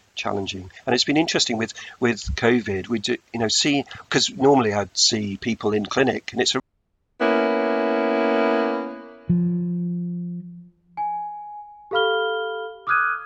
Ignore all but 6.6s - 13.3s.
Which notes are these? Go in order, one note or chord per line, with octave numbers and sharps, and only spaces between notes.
A#3 B3 C#4 E4
F3
G#5
G4 A4 F5 B5 F6 G7
D6 D#6 F6 F#6 G#6 D#7